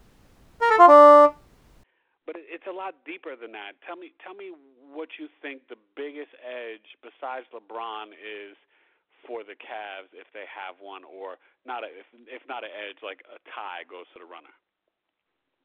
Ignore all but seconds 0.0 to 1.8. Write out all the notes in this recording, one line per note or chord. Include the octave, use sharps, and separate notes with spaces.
A#4
A4
F4
D4